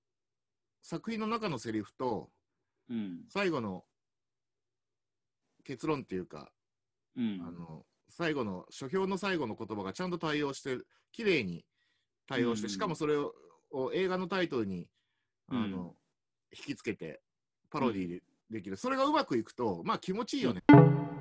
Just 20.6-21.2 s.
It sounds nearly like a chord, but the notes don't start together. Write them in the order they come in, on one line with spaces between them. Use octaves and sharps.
D4 C#3 E3